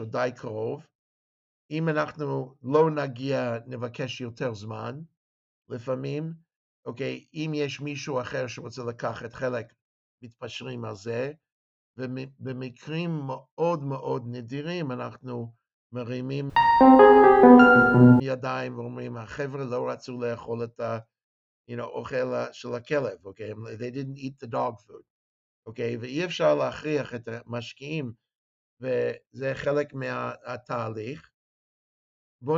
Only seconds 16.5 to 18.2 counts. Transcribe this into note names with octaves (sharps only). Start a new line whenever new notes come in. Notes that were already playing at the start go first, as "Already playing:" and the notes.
A#5
C4
G#4
G4
B3
F6
A#2
B2